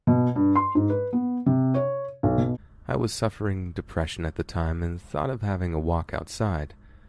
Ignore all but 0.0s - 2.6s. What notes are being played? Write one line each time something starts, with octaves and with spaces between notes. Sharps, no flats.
B2
G2
C6
G#2
B4
B3
C3
C#5
B1
B2